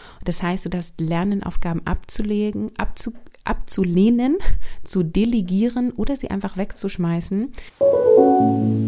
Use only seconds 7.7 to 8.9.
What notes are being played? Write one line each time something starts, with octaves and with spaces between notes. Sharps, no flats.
C#5
B4
A4
C#4 F#4
A2
A2